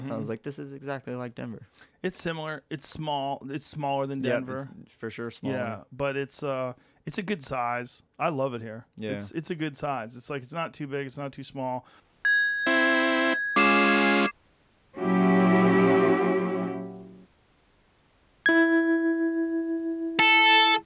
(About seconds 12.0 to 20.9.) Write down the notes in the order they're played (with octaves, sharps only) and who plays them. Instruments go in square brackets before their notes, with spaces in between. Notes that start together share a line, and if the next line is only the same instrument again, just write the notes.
[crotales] G#6
[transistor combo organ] C4 E4
[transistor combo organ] G#3 C#4 F4 [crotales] D6 C7 E7
[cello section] A#2 F#3 C#4 E4 F#4 G4
[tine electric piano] E4 G#6
[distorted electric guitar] A4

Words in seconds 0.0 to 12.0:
Mm-hmm. I was like, this is exactly like Denver. it's similar. It's small. It's smaller than Denver. Yeah, it's for sure small. Yeah, but it's uh it's a good size. I love it here. Yeah. It's it's a good size. It's like it's not too big, it's not too small.